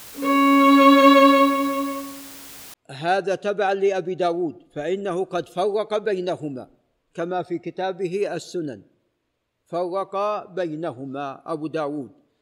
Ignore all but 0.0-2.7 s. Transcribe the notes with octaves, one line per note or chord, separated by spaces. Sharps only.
C#4 C#5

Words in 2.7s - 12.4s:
تبع لأبي داود فإنه قد فرق بينهما كما في كتابه السنن. فرق بينهما أبو داود.